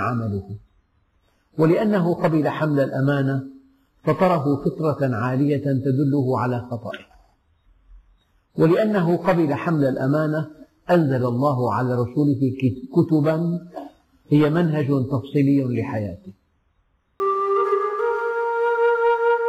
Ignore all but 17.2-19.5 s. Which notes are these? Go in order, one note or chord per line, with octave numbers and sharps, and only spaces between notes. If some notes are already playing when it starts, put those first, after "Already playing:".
Already playing: G4
A#4
G#4
G4
G#4
A#4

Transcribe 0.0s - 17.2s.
عمله. ولأنه قبل حمل الأمانة فطره فطرة عالية تدله على خطئه ولأنه قبل حمل الأمانة أنزل الله على رسوله كتبا هي منهج تفصيلي لحياته.